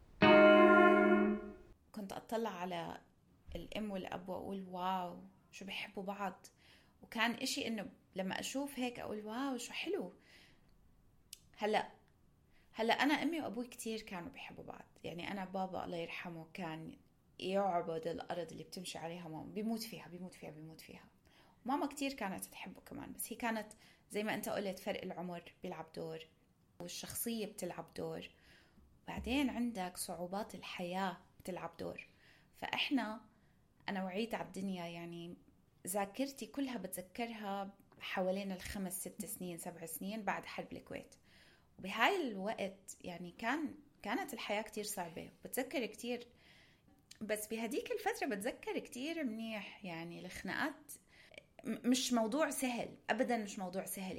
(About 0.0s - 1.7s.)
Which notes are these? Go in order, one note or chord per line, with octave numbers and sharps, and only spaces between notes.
G#3 D#4 F4 F#4